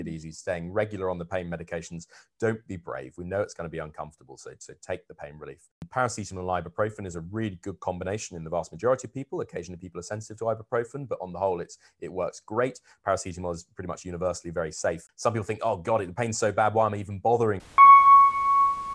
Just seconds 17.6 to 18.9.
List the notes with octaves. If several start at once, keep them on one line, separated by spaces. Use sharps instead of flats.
C#6